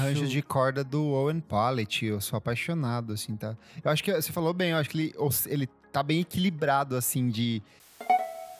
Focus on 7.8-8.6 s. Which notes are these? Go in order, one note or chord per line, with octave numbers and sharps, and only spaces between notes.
F5
F#5
E5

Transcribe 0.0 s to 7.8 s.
arranjo de corda do Owen Pallet. Eu sou apaixonado, assim, tá? Eu acho que você falou bem, eu acho que ele, ele tá bem equilibrado, assim, de